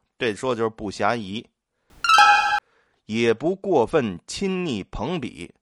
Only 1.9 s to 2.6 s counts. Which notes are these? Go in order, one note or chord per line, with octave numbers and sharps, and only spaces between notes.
G#5 E6 F6 G6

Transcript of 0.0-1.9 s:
这说就是不暇疑，